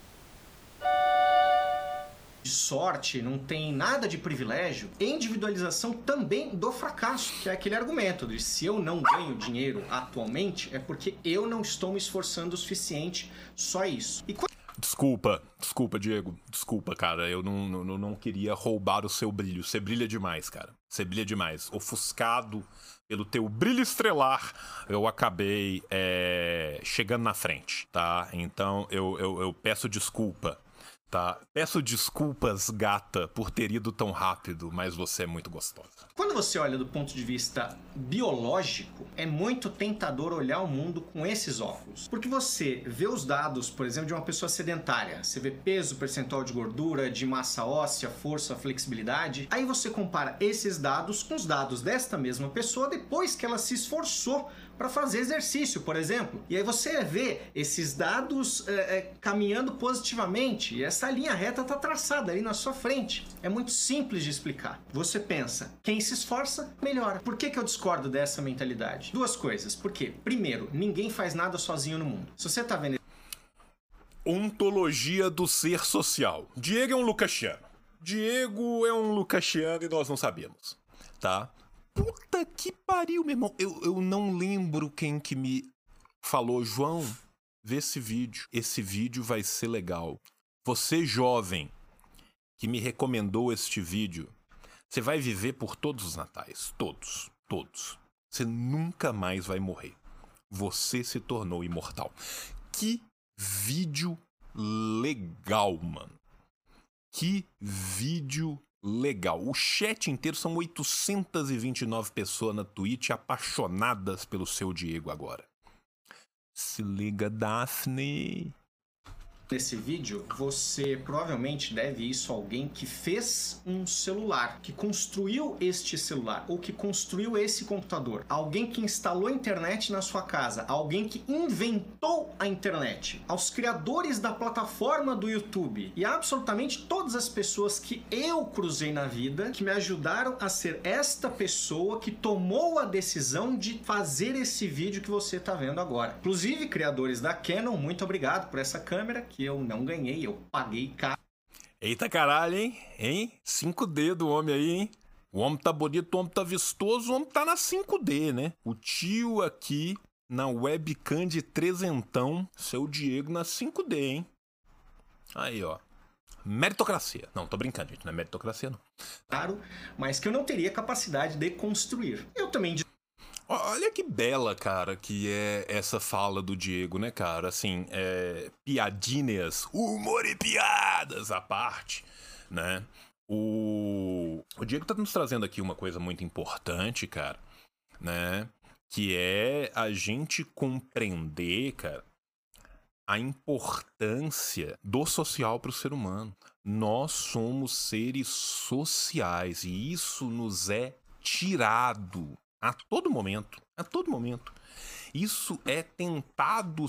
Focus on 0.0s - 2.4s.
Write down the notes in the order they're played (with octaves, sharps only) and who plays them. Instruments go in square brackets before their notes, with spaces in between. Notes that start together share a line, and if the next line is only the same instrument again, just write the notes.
[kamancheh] D5 F#5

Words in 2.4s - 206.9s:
sorte, não tem nada de privilégio. Individualização também do fracasso, que é aquele argumento de se eu não ganho dinheiro atualmente, é porque eu não estou me esforçando o suficiente. Só isso. E quando Desculpa, desculpa, Diego. Desculpa, cara. Eu não, não, não queria roubar o seu brilho. Você brilha demais, cara. Você brilha demais. Ofuscado pelo teu brilho estrelar, eu acabei é, chegando na frente, tá? Então eu, eu, eu peço desculpa tá? Peço desculpas, gata, por ter ido tão rápido, mas você é muito gostosa. Quando você olha do ponto de vista biológico, é muito tentador olhar o mundo com esses óculos. Porque você vê os dados, por exemplo, de uma pessoa sedentária, você vê peso, percentual de gordura, de massa óssea, força, flexibilidade. Aí você compara esses dados com os dados desta mesma pessoa depois que ela se esforçou para fazer exercício, por exemplo. E aí você vê esses dados é, é, caminhando positivamente. E essa linha reta está traçada ali na sua frente. É muito simples de explicar. Você pensa, quem se esforça, melhora. Por que, que eu discordo dessa mentalidade? Duas coisas. Por quê? Primeiro, ninguém faz nada sozinho no mundo. Se você está vendo. Ontologia do ser social. Diego é um Lucasiano. Diego é um Lucasiano e nós não sabemos, tá? Puta que pariu, meu irmão. Eu, eu não lembro quem que me falou, João, vê esse vídeo. Esse vídeo vai ser legal. Você, jovem, que me recomendou este vídeo, você vai viver por todos os natais. Todos. Todos. Você nunca mais vai morrer. Você se tornou imortal. Que vídeo legal, mano. Que vídeo legal. O chat inteiro são 829 pessoas na Twitch apaixonadas pelo seu Diego agora. Se liga, Daphne nesse vídeo, você provavelmente deve isso a alguém que fez um celular, que construiu este celular ou que construiu esse computador, alguém que instalou a internet na sua casa, alguém que inventou a internet, aos criadores da plataforma do YouTube. E absolutamente todas as pessoas que eu cruzei na vida que me ajudaram a ser esta pessoa que tomou a decisão de fazer esse vídeo que você está vendo agora. Inclusive, criadores da Canon, muito obrigado por essa câmera que eu não ganhei, eu paguei caro. Eita caralho, hein? Hein? 5D do homem aí, hein? O homem tá bonito, o homem tá vistoso, o homem tá na 5D, né? O tio aqui na webcam de trezentão, seu Diego na 5D, hein? Aí, ó. Meritocracia. Não, tô brincando, gente. Não é meritocracia, não. Claro, mas que eu não teria capacidade de construir. Eu também Olha que bela, cara, que é essa fala do Diego, né, cara? Assim, é, piadinhas, humor e piadas à parte, né? O, o Diego tá nos trazendo aqui uma coisa muito importante, cara, né? Que é a gente compreender, cara, a importância do social para o ser humano. Nós somos seres sociais e isso nos é tirado a todo momento, a todo momento. Isso é tentado